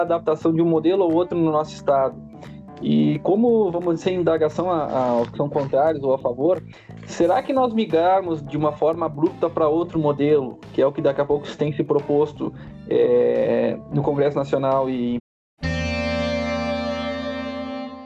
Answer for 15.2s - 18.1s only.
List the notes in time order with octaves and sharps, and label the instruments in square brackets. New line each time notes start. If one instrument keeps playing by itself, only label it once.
[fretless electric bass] E2 [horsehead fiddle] A#3 D5 [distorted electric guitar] C4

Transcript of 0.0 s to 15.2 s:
a adaptação de um modelo ou outro no nosso estado. E como, vamos dizer, indagação aos que são contrários ou a favor, será que nós migrarmos de uma forma abrupta para outro modelo, que é o que daqui a pouco tem se proposto é, no Congresso Nacional e